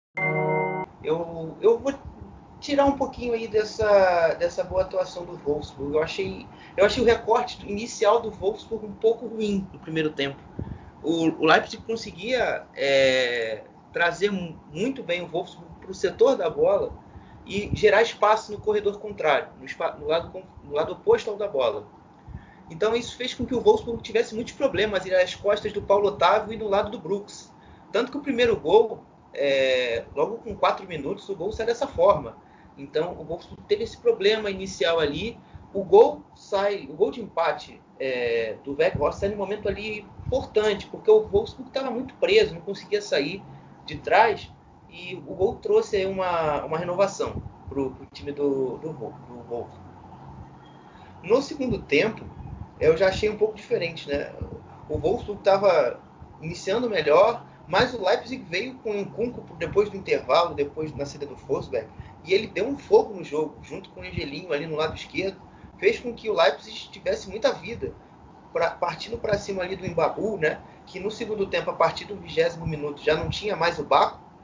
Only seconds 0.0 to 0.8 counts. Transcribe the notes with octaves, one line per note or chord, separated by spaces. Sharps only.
D#3 F#3 F#5 C7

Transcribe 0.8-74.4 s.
Eu, eu vou tirar um pouquinho aí dessa, dessa boa atuação do Wolfsburg. Eu achei, eu achei o recorte inicial do Wolfsburg um pouco ruim no primeiro tempo. O, o Leipzig conseguia é, trazer muito bem o Wolfsburg para o setor da bola e gerar espaço no corredor contrário, no, no, lado, no lado oposto ao da bola. Então isso fez com que o Wolfsburg tivesse muitos problemas às costas do Paulo Otávio e no lado do Brooks. Tanto que o primeiro gol, é, logo com 4 minutos, o gol sai dessa forma. Então o Wolfsburg teve esse problema inicial ali. O gol sai, o gol de empate é, do Weghorst sai num momento ali importante, porque o Wolfsburg estava muito preso, não conseguia sair de trás e o gol trouxe uma, uma renovação para o time do, do, do Wolfsburg. No segundo tempo, eu já achei um pouco diferente, né? O Wolfsburg estava iniciando melhor, mas o Leipzig veio com um Kunko depois do intervalo, depois na saída do Forsberg, e ele deu um fogo no jogo, junto com o Angelinho ali no lado esquerdo, fez com que o Leipzig tivesse muita vida, pra, partindo para cima ali do Embabu, né? Que no segundo tempo, a partir do vigésimo minuto, já não tinha mais o Baco,